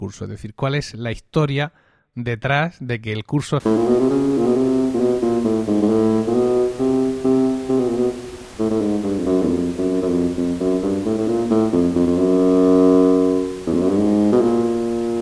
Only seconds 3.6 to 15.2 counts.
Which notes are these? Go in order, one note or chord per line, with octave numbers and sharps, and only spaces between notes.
A2
A#2
B2
C3
C#3
A#2
B2
C3
A#2
B2
A#2
A2
G#2
G#2
A2
A#2
B2
C3
C3
C3
B2
A#2
B2
A2
A2
G#2
G2
F2
F#2
E2
F2
F#2
F#2
F2
F2
F#2
G2
A2
A2
A#2
A2
F2
F2
F2
F#2
E2
F2
F#2
G2
G#2
B2
A#2